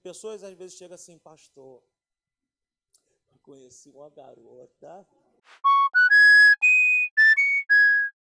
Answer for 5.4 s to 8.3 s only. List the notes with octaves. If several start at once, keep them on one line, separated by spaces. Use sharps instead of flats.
C#6
F#6
G#6
D#7
A6
C#7
G#6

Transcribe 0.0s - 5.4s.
Pessoas às vezes chegam assim, pastor, conheci uma garota.